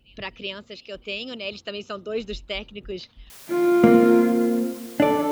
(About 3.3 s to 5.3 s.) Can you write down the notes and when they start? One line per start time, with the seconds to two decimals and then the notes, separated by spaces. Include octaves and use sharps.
3.50 F4
3.84 A#3 C4
5.00 D4 A4 D5